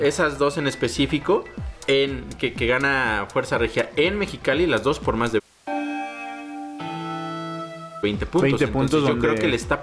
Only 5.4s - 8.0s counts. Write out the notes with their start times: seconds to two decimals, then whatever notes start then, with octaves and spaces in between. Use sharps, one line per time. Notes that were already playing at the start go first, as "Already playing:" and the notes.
5.67 A#3 D4 G5
6.80 E3 A4 E5